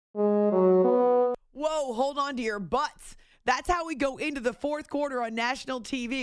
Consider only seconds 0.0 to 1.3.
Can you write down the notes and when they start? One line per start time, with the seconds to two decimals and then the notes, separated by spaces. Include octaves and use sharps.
0.16 G#3
0.52 F#3
0.84 B3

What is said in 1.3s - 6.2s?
whoa, hold on to your butts. That's how we go into the fourth quarter on national TV.